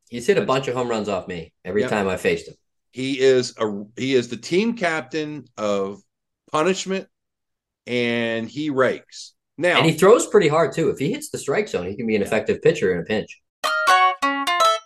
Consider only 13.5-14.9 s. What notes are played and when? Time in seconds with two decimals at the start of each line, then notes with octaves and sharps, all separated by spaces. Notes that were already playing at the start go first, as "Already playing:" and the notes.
13.64 D#5 D6 F6
13.87 F#4 C#5 F#5 C#6
14.22 C#4
14.47 F4
14.60 A4 E5